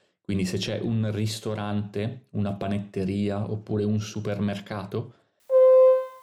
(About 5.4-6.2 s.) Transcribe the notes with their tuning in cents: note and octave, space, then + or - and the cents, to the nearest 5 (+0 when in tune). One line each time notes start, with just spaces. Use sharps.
C5 -20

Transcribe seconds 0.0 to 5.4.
Quindi se c'è un ristorante, una panetteria oppure un supermercato